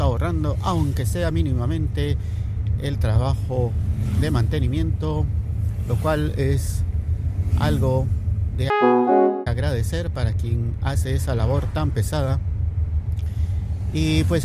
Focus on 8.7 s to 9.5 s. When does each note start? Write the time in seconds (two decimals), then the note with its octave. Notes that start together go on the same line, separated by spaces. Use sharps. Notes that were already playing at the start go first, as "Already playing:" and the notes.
Already playing: G#4
8.81 B2
9.07 G#3 C#4 F#4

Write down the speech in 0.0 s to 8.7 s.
ahorrando, aunque sea mínimamente, el trabajo de mantenimiento, lo cual es algo de